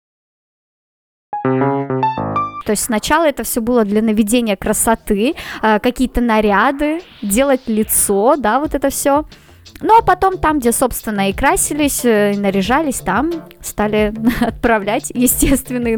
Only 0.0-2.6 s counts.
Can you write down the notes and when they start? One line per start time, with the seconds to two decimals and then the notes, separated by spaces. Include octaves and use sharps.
1.33 G#5
1.45 C3
1.61 C#3
1.90 C3
2.03 A5
2.17 G#1
2.36 D6